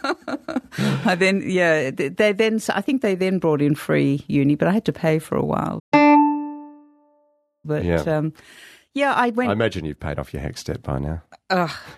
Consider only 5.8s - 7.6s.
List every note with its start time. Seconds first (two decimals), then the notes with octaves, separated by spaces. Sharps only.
5.93 D4